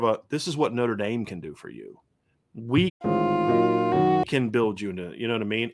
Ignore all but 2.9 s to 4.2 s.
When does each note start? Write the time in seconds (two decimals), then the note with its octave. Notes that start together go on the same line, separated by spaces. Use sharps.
3.04 A1 G#2 D#3 G#3 C4 F4
3.48 A#2 F#3 A#3 D#4
3.92 F#2 D#3 F#3 F#4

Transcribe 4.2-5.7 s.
mm. can build you into, you know what I mean?